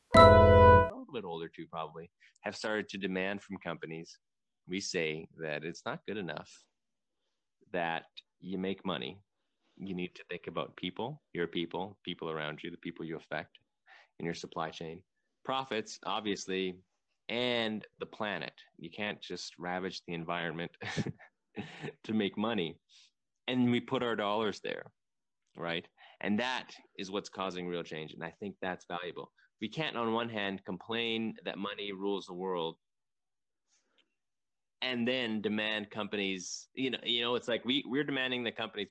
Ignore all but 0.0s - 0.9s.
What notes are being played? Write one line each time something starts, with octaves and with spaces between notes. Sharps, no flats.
F1 F2 G#2 B4 E5 E6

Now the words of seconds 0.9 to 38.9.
little bit older too, probably have started to demand from companies. We say that it's not good enough that you make money. You need to think about people, your people, people around you, the people you affect in your supply chain. Profits, obviously, and the planet. You can't just ravage the environment to make money. And we put our dollars there, right? And that is what's causing real change. And I think that's valuable. We can't, on one hand, complain that money rules the world and then demand companies, you know, you know, it's like we, we're demanding the companies